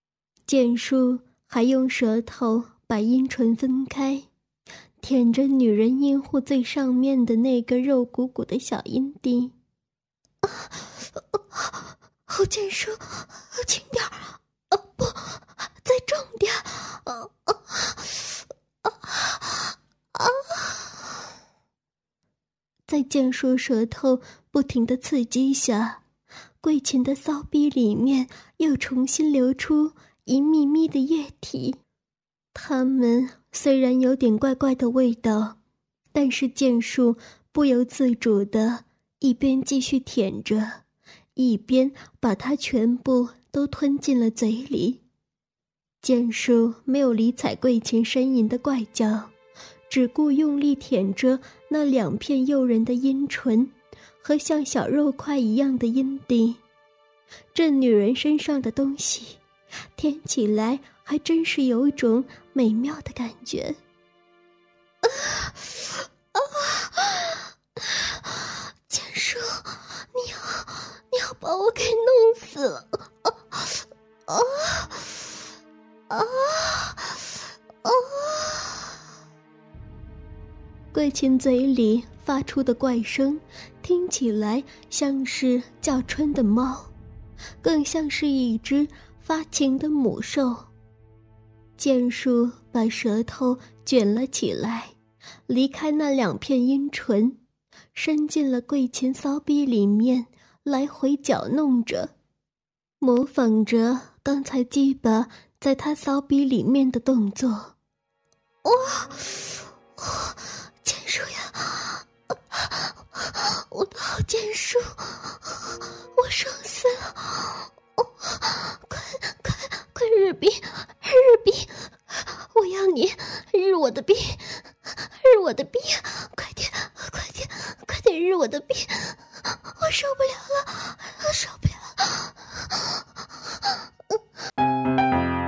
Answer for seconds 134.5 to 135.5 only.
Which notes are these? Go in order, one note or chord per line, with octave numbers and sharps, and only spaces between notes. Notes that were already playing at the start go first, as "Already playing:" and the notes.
C3 G#5
C3
G5
F2